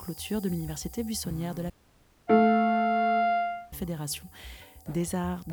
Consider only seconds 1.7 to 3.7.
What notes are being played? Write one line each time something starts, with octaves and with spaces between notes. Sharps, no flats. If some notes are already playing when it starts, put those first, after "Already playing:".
A3 F5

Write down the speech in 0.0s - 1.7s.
clôture de l'université buissonnière de la